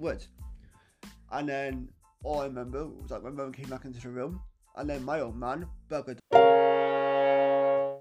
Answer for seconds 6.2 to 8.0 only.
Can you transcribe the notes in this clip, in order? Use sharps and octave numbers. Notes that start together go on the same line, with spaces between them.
C#3 C#4 A#4 C#5 F5